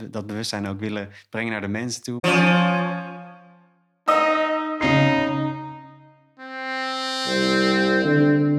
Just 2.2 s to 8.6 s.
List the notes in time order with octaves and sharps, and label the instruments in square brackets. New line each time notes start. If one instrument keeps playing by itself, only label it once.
[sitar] F3 C#4
[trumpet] D#4 [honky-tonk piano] D#5 D#6 E6
[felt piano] C#3 C7 [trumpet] D#4
[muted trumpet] C4
[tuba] C2
D3